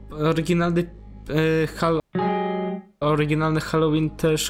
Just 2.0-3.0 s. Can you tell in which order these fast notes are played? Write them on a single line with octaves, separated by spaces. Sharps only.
F#3 G#4 G#3 G4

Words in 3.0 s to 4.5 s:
oryginalny Halloween też